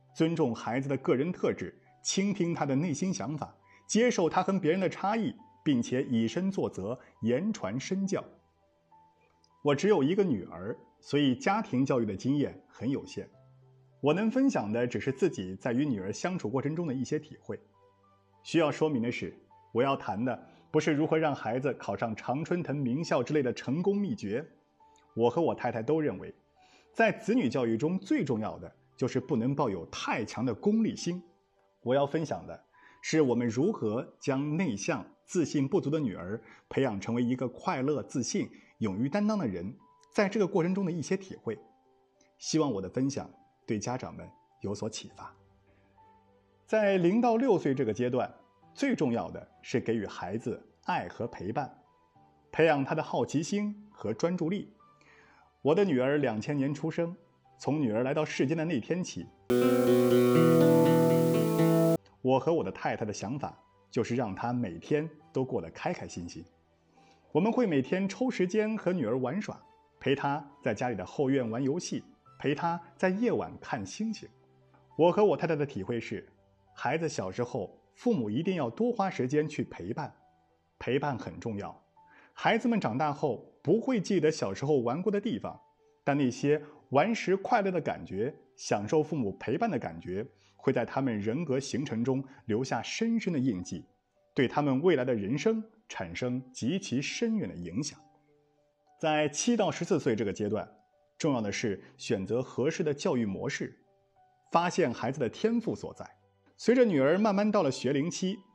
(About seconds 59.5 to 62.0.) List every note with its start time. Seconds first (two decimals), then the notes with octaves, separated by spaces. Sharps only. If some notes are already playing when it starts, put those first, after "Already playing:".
Already playing: B2 G#3
59.61 C4
59.87 B2
60.11 B2
60.35 E3
60.61 D4
60.85 E3
61.10 E3
61.34 A3
61.58 E3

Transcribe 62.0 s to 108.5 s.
我和我的太太的想法就是让她每天都过得开开心心。我们会每天抽时间和女儿玩耍，陪她在家里的后院玩游戏，陪她在夜晚看星星。我和我太太的体会是，孩子小时候，父母一定要多花时间去陪伴，陪伴很重要。孩子们长大后不会记得小时候玩过的地方，但那些玩时快乐的感觉，享受父母陪伴的感觉，会在他们人格形成中留下深深的印记，对他们未来的人生产生极其深远的影响。在七到十四岁这个阶段，重要的是选择合适的教育模式。发现孩子的天赋所在。随着女儿慢慢到了学龄期，